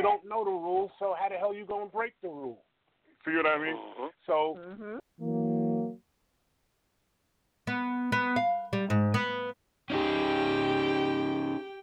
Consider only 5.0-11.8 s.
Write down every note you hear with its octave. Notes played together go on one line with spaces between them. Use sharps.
E3 F#3 A#3
B3
B3
F5
G3
G#2
B3
C#4 D#4 G4 G#4 G5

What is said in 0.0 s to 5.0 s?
don't know the rule, so how the hell you going to break the rule?" See what I mean? So, Mhm.